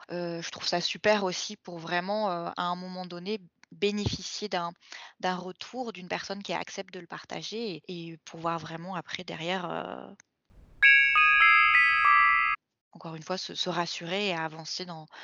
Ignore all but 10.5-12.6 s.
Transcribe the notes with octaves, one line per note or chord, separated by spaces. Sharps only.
G#6 C#7 D7 E7 F7
D#6 D#7
E6 C7
B6 D#7
D6